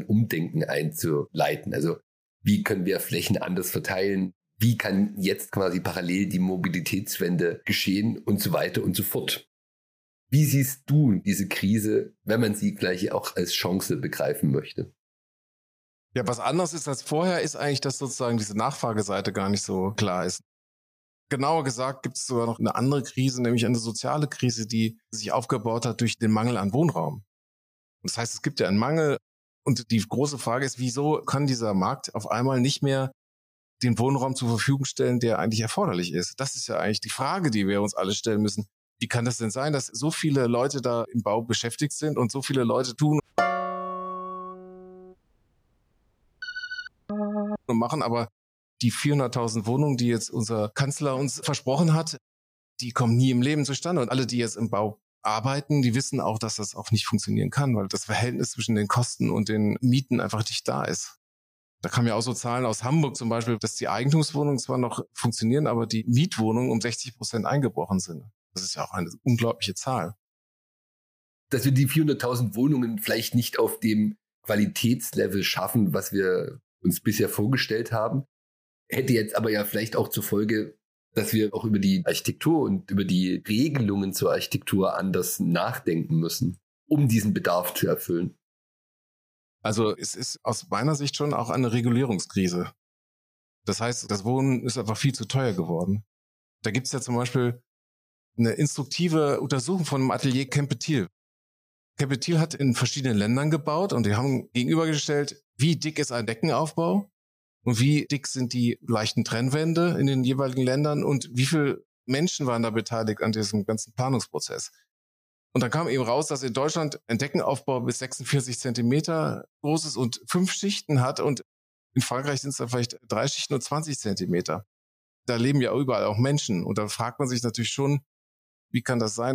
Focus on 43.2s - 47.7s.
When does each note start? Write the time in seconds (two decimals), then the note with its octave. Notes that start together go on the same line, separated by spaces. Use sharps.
43.38 F#3 D5 F5 C#6
46.42 F#6
47.10 G#3